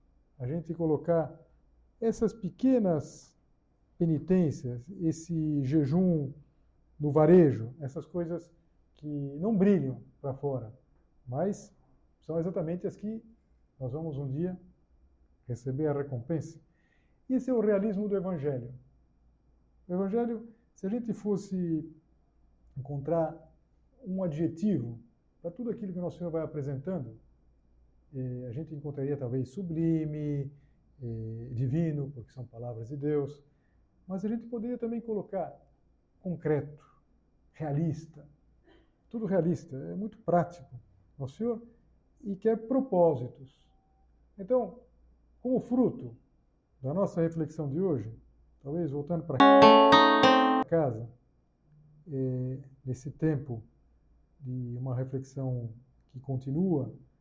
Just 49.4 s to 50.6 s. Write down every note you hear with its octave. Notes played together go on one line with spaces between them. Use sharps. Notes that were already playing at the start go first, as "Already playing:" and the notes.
Already playing: G#3 C#4 F#4
A3
D#4
C4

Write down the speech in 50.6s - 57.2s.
casa, é, nesse tempo de uma reflexão que continua,